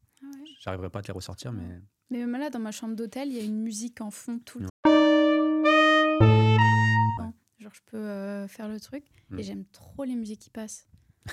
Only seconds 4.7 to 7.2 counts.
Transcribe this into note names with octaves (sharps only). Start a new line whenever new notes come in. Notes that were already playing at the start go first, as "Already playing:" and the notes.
D#4 D5
D#5
A2 A4
A#5